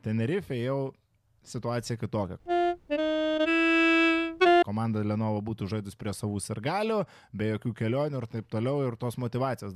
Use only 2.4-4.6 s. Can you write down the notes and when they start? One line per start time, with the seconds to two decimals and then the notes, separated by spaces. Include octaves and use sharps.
2.48 F4
2.91 D4
2.97 D#4
3.39 D#4
3.46 E4
4.41 F#4
4.45 F4